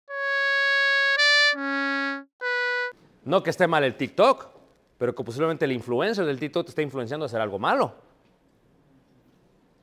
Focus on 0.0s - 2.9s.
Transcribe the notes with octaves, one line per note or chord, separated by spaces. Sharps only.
C#5
D5
C#4
B4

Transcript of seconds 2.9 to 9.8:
No que esté mal el TikTok, pero que posiblemente el influencer del TikTok te está influenciando a hacer algo malo.